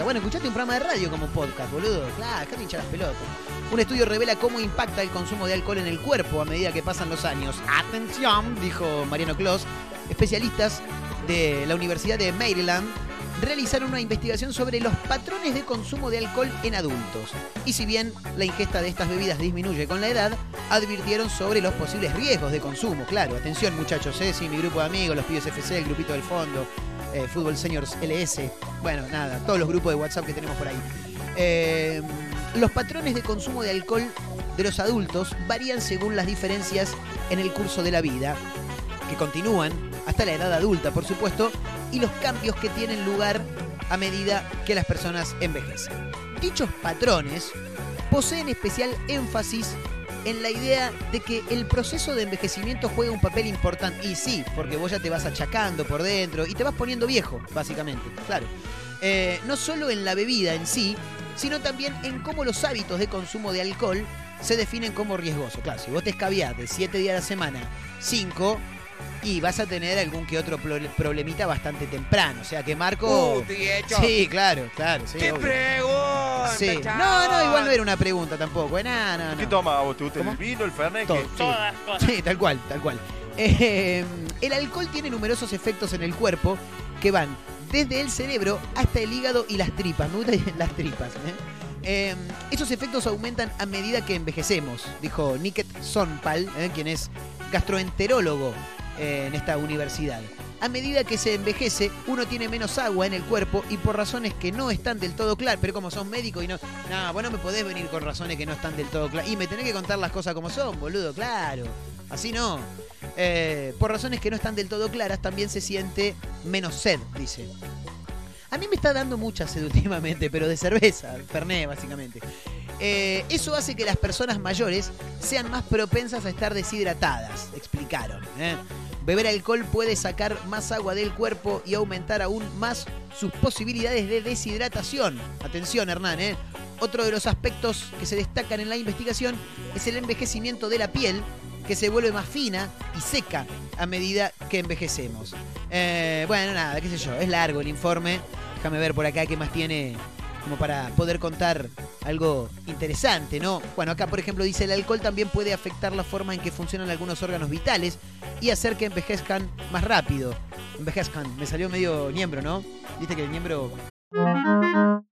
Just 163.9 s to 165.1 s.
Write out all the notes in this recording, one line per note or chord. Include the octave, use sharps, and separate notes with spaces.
F3 G#4
A#3
C#4
G#3 D#4
F4
G#3 D#4